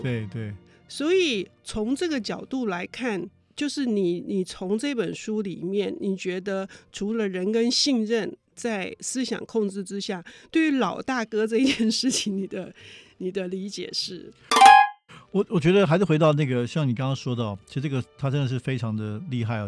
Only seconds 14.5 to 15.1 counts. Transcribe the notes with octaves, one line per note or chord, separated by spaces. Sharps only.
G5 G#5 C6 D6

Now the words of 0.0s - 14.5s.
对对。所以从这个角度来看，就是你你从这本书里面，你觉得除了人跟信任在思想控制之下，对于老大哥这一件事情，你的。你的理解是？